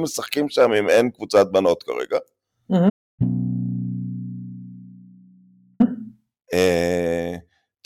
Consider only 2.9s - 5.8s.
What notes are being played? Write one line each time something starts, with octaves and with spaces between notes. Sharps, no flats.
B2 F#3 B3 C#4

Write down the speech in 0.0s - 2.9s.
משחקים שם אם אין קבוצת בנות כרגע.